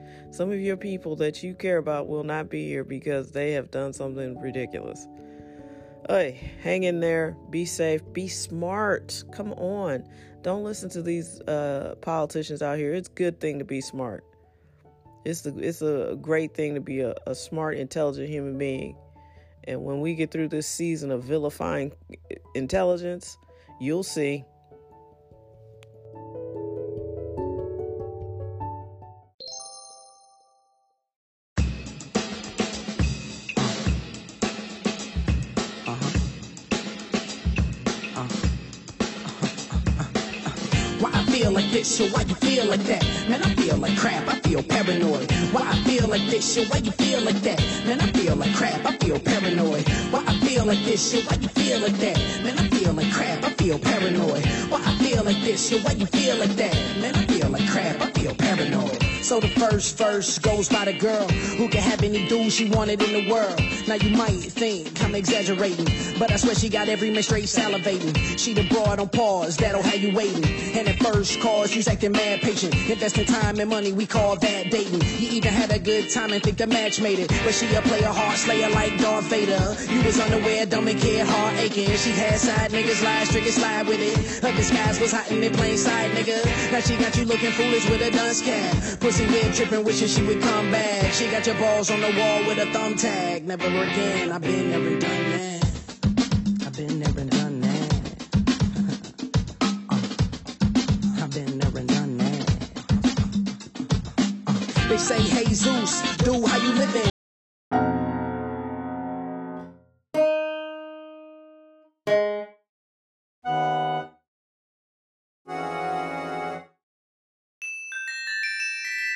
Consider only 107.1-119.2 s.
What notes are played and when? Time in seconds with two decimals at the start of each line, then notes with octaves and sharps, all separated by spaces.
107.71 F2 B2 D#4 F#5 A#5 F6
110.14 D#4
112.07 G#3
113.45 D#2 B3 F#5
115.48 F2 E3 C#4 F#4 G#4 F#5
117.62 E7
117.92 G6
118.08 A#6
118.27 A6
118.43 D7
118.60 E7
118.85 B6
118.98 B6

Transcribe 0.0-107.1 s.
Some of your people that you care about will not be here because they have done something ridiculous. Hey, hang in there. Be safe. Be smart. Come on. Don't listen to these uh, politicians out here. It's a good thing to be smart. It's it's a great thing to be a, a smart, intelligent human being. And when we get through this season of vilifying intelligence, you'll see. Like this, yo, why you feel like that? Man, I feel like crap, I feel paranoid. Why I feel like this, yo, why you feel like that? Man, I feel like crap, I feel paranoid. Why I feel like this, yo, why you feel like that? Man, I feel like crap, I feel paranoid. Why I feel like this, why you feel like that? Man, I feel like crap, I feel paranoid. So the first verse goes by the girl who can have any dude she wanted in the world. Now you might think I'm exaggerating, but I swear she got every man straight salivating. She the broad on pause, that'll have you waiting. And at first cause, she's acting mad patient. Investing time and money, we call that dating. You even had a good time and think the match made it. But she a player, heart slayer like Darth Vader. You was unaware, dumb and kid, heart aching. She had side niggas, lies, triggers, slide with it. Her disguise was hot in the plain sight, nigga. Now she got you looking foolish with a dunce cap. Pussy whip tripping, wishing she would come back. She got your balls on the wall with a thumbtack. Never again, I've been and done that. They say, hey Zeus, dude, how you living?